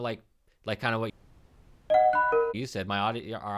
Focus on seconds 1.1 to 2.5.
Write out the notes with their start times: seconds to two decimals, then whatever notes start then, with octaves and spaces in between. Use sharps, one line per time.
1.90 D#5 F#5
2.13 B5 F#6
2.32 A#4